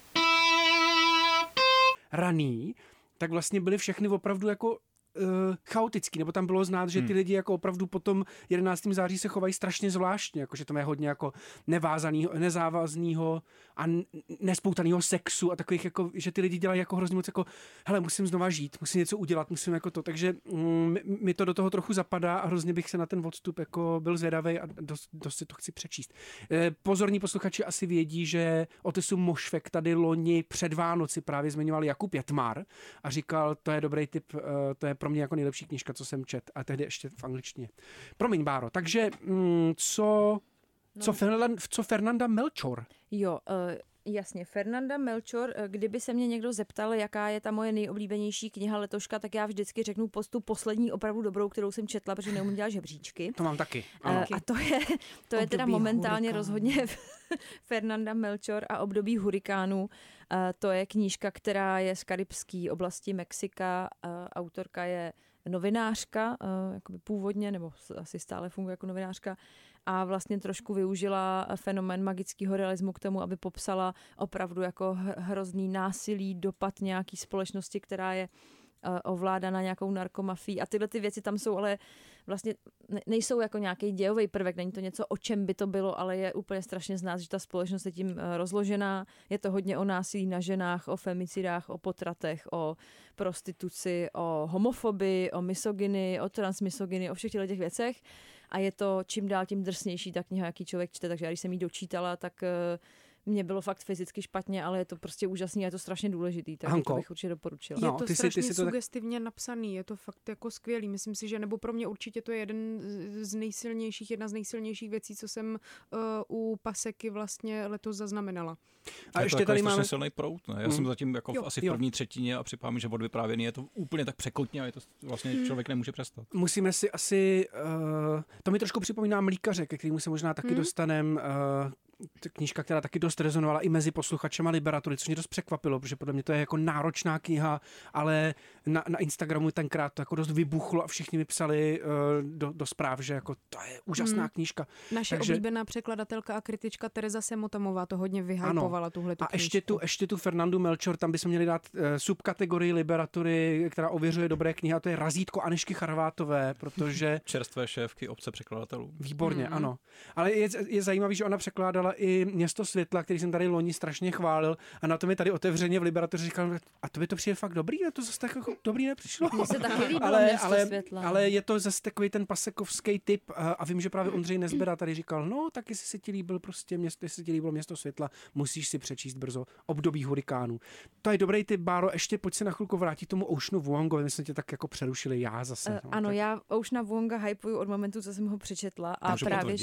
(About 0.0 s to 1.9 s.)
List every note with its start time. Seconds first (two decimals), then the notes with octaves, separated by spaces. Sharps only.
0.16 E4
1.57 C5